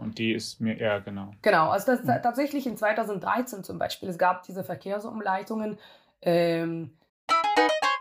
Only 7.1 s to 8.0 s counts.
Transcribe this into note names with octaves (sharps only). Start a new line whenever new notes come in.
E4 B5
G#4
D#4 B4 F#5 G#5
D#5
C5 C#5 G#5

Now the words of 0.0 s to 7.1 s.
Und die ist mir, ja, genau. Genau, also das, mhm. tatsächlich in 2013 zum Beispiel, es gab diese Verkehrsumleitungen ähm,